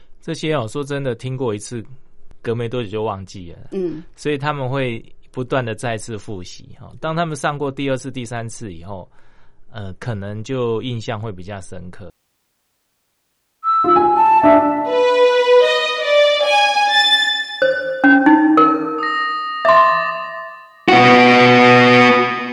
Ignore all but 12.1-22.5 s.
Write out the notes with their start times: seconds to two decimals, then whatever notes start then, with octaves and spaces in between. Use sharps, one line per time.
13.64 E6
13.84 F4
13.96 G#5
14.17 A5
14.43 D4 E5
14.89 B4
15.65 D#5
16.02 D5
16.45 G#5
16.91 A6
17.62 C5
18.04 C#4
18.26 D#4
18.57 A#4
18.98 D#6 A#6
19.65 E5 C6 D6 A6
20.88 B3 F#4